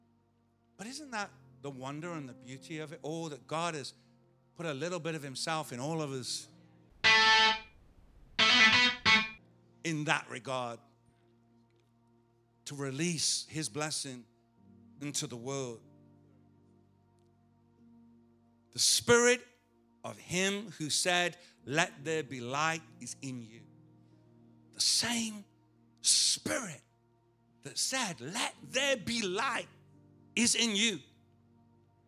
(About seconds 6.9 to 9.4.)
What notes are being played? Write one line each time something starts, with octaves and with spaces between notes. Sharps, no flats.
A3
A3
B3
A3
B3
A3